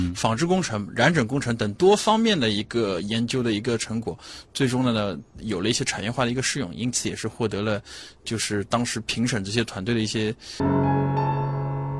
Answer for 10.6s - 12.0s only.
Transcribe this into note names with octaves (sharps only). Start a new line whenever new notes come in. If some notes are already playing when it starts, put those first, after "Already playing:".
Already playing: F#1 F#2 C#3 G#3 A5
G#5
A5